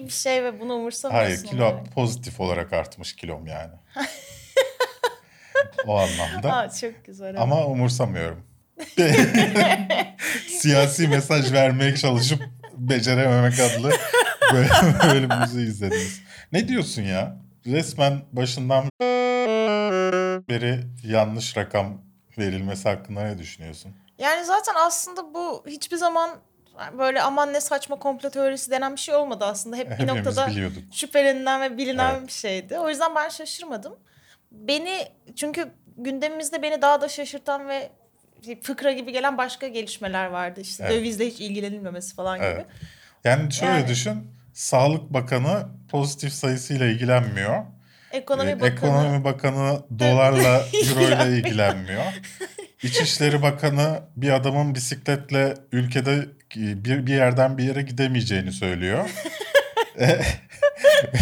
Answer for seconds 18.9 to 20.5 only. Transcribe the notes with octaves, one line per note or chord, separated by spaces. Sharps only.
B3
A3
G#3
F#3
F#3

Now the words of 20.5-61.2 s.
beri yanlış rakam verilmesi hakkında ne düşünüyorsun? Yani zaten aslında bu hiçbir zaman böyle aman ne saçma komplo teorisi denen bir şey olmadı aslında. Hep bir Hepimiz noktada biliyorduk. şüphelenilen ve bilinen Evet. bir şeydi. O yüzden ben şaşırmadım. Beni çünkü gündemimizde beni daha da şaşırtan ve fıkra gibi gelen başka gelişmeler vardı. İşte Evet. dövizle hiç ilgilenilmemesi falan gibi. Evet. Yani şöyle Yani- düşün. Sağlık Bakanı pozitif sayısıyla ilgilenmiyor. Ekonomi Ee, Bakanı Ekonomi Bakanı dolarla, euro ile ilgilenmiyor. İçişleri Bakanı bir adamın bisikletle ülkede bir, bir yerden bir yere gidemeyeceğini söylüyor. E,